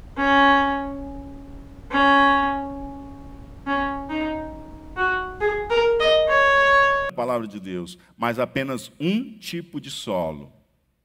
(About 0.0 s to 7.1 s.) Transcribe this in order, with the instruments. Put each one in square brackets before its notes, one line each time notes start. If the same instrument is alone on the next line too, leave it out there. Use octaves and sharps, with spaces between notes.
[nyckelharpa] C#4
C#4
C#4
D#4
F#4
G#4
A#4
D#5
C#5